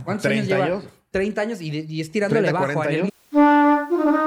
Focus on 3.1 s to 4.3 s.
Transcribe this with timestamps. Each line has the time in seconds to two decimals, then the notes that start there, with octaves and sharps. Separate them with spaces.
3.33 D4
3.90 F4
3.97 D#4
4.05 D4
4.12 D#4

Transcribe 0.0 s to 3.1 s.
¿Cuántos años 30 lleva? años. 30 años y, de- y es tirándole 30, bajo 40 en el años.